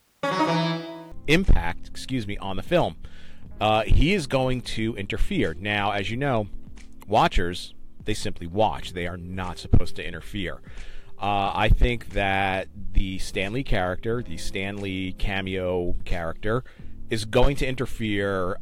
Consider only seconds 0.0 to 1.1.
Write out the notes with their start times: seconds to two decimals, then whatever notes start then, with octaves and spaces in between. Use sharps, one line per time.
0.23 C#4
0.31 F#3
0.39 D#4
0.47 E3